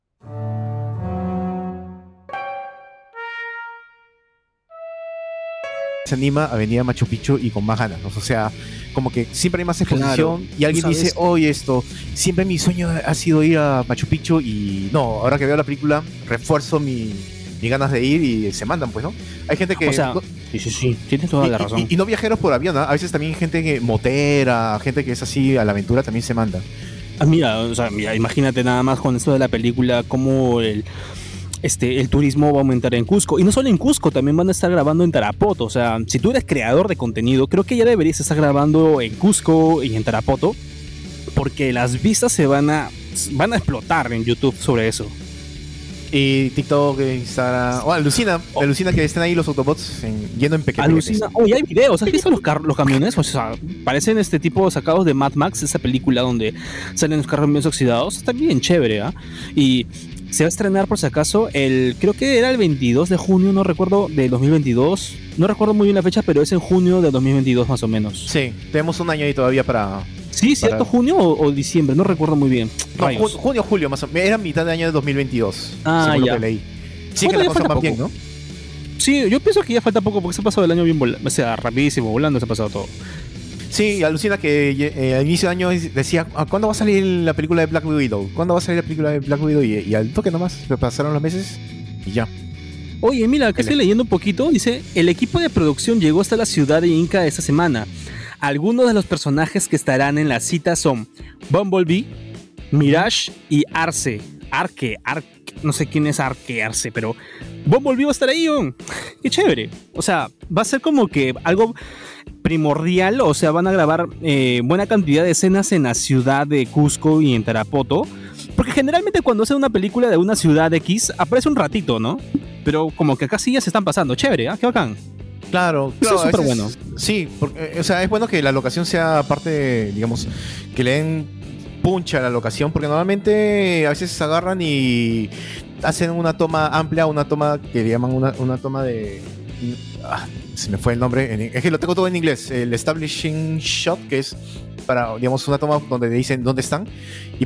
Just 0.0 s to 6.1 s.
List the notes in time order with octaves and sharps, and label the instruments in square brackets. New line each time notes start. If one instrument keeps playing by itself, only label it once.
[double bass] A2 D3
F2 F#3
[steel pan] C#5 G5
[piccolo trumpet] A#4
[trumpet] E5
[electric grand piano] C#5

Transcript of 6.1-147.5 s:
se anima a venir a Machu Picchu y con más ganas, ¿no? O sea, como que siempre hay más exposición Claro. y alguien dice, oye, esto, siempre mi sueño ha sido ir a Machu Picchu y no, ahora que veo la película, refuerzo mi, mis ganas de ir y se mandan, pues, ¿no? Hay gente que. O sea, no- sí, sí, sí. Tienes toda y, la razón. y- y no viajeros por avión, ¿ah? a veces también gente que motera, gente que es así a la aventura también se manda. Ah, mira, o sea, mira, imagínate nada más con esto de la película, cómo el, este, el turismo va a aumentar en Cusco. Y no solo en Cusco, también van a estar grabando en Tarapoto. O sea, si tú eres creador de contenido, creo que ya deberías estar grabando en Cusco y en Tarapoto, porque las vistas se van a, van a explotar en YouTube sobre eso. Y TikTok, Instagram. Oh, alucina, alucina que estén ahí los Autobots en, yendo en pequeños. Alucina. Oh, y hay videos. ¿Has visto los, car- los camiones? O sea, parecen este tipo sacados de Mad Max, esa película donde salen los carros bien oxidados. Está bien chévere, ¿ah? Y se va a estrenar, por si acaso, el. Creo que era el 22 de junio, no recuerdo, de 2022. No recuerdo muy bien la fecha, pero es en junio de 2022 más o menos. Sí, tenemos un año ahí todavía para. Sí, ¿cierto? Para- ¿Junio o, o diciembre? No recuerdo muy bien. No, ju- junio, julio, más o menos. Era mitad de año de 2022. Ah, según lo ya. que leí. Sí, Bueno, que. Sí, yo pienso que ya falta poco porque se ha pasado el año bien volando. O sea, rapidísimo, volando se ha pasado todo. Sí, alucina que eh, al inicio de año decía, "Ah, ¿cuándo va a salir la película de Black Widow? ¿Cuándo va a salir la película de Black Widow? Y, y al toque nomás, se pasaron los meses y ya. Oye, mira, Dale. estoy leyendo un poquito. Dice, el equipo de producción llegó hasta la ciudad de Inca esta semana. Algunos de los personajes que estarán en la cita son Bumblebee, Mirage y Arce. Arque, Arque, no sé quién es Arque, Arce, pero Bumblebee va a estar ahí, weón. Qué chévere. O sea, va a ser como que algo primordial, o sea, van a grabar eh, buena cantidad de escenas en la ciudad de Cusco y en Tarapoto. Porque generalmente cuando hacen una película de una ciudad X, aparece un ratito, ¿no? Pero como que acá sí ya se están pasando. Chévere, ¿ah? Qué bacán. Claro, Eso claro, es súper bueno. Sí, porque, eh, o sea, es bueno que la locación sea parte, digamos, que le den puncha a la locación, porque normalmente a veces se agarran y hacen una toma amplia, una toma que le llaman una, una toma de... ah, se me fue el nombre, en- es que lo tengo todo en inglés, el establishing shot, que es para, digamos, una toma donde dicen dónde están, y